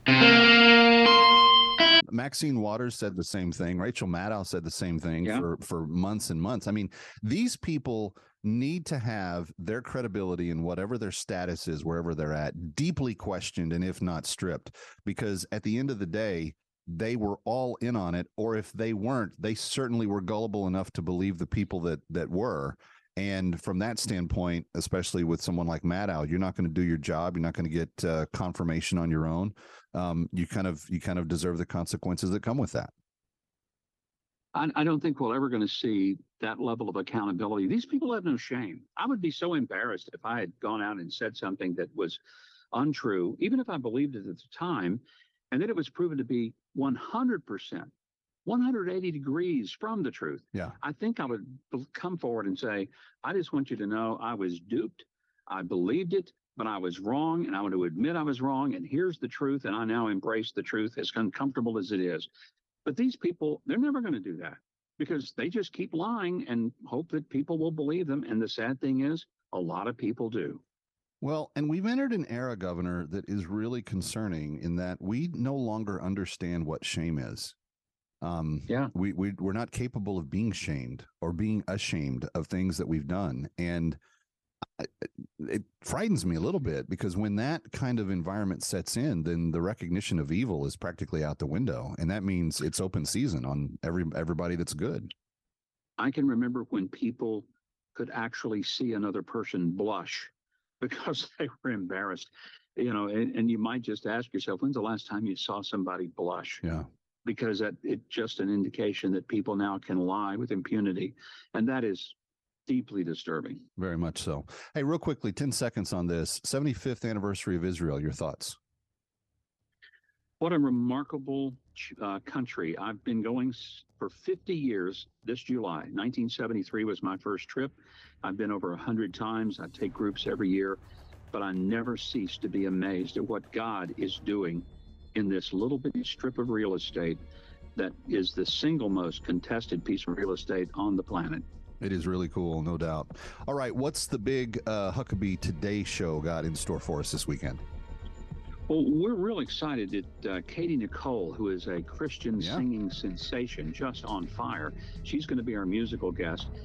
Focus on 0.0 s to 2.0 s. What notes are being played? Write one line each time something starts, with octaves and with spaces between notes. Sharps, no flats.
C3
A#3
C6
E4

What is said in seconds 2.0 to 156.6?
Maxine Waters said the same thing. Rachel Maddow said the same thing Yeah. for, for months and months. I mean, these people need to have their credibility in whatever their status is, wherever they're at, deeply questioned and if not stripped. Because at the end of the day, they were all in on it. Or if they weren't, they certainly were gullible enough to believe the people that that were. And from that standpoint, especially with someone like Maddow, you're not going to do your job. You're not going to get uh, confirmation on your own. Um, you kind of you kind of deserve the consequences that come with that. I, I don't think we're ever going to see that level of accountability. These people have no shame. I would be so embarrassed if I had gone out and said something that was untrue, even if I believed it at the time, and then it was proven to be 100%, 180 degrees from the truth. Yeah. I think I would come forward and say, I just want you to know I was duped. I believed it, but I was wrong, and I want to admit I was wrong. And here's the truth, and I now embrace the truth, as uncomfortable as it is. But these people, they're never going to do that because they just keep lying and hope that people will believe them. And the sad thing is, a lot of people do. Well, and we've entered an era, Governor, that is really concerning in that we no longer understand what shame is. Um, Yeah. we we we're not capable of being shamed or being ashamed of things that we've done, and it frightens me a little bit because when that kind of environment sets in, then the recognition of evil is practically out the window, and that means it's open season on every everybody that's good. I can remember when people could actually see another person blush because they were embarrassed. You know, and, and you might just ask yourself, when's the last time you saw somebody blush? Yeah. Because that it's just an indication that people now can lie with impunity. And that is deeply disturbing. Very much so. Hey, real quickly, 10 seconds on this 75th anniversary of Israel. Your thoughts? What a remarkable uh, country. I've been going for 50 years this July. 1973 was my first trip. I've been over 100 times. I take groups every year, but I never cease to be amazed at what God is doing in this little bitty strip of real estate that is the single most contested piece of real estate on the planet. It is really cool, no doubt. All right, what's the big uh, Huckabee Today show got in store for us this weekend? Well, we're real excited that uh, Katy Nichole, who is a Christian Yeah. singing sensation, just on fire, she's going to be our musical guest.